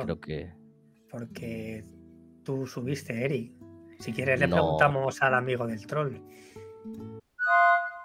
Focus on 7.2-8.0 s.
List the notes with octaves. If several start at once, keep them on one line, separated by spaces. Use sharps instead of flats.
F5 C6 D#6 F#6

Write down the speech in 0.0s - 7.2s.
Creo que porque tú subiste, Eric. Si quieres le No. preguntamos al amigo del troll.